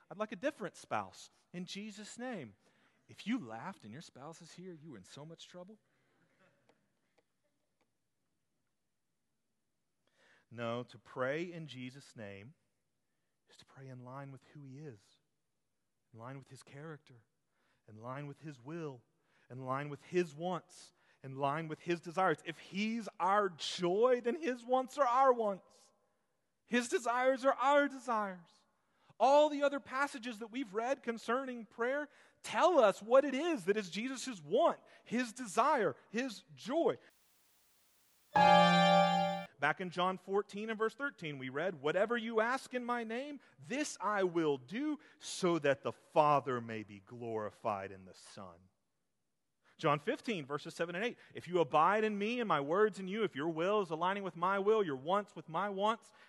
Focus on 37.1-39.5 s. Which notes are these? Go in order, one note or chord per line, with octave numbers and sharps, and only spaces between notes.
F3 D5 F5 G5 G#5 A6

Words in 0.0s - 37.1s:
I'd like a different spouse in Jesus' name. If you laughed and your spouse is here, you were in so much trouble. No, to pray in Jesus' name is to pray in line with who He is, in line with His character, in line with His will, in line with His wants, in line with His desires. If He's our joy, then His wants are our wants, His desires are our desires. All the other passages that we've read concerning prayer tell us what it is that is Jesus' want, his desire, his joy.